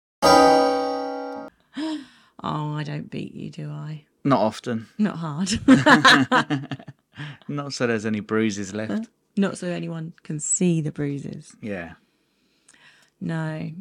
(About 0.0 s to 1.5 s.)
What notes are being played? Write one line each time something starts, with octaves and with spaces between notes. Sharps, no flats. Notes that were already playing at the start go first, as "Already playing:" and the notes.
C#4 D#4 B4 G5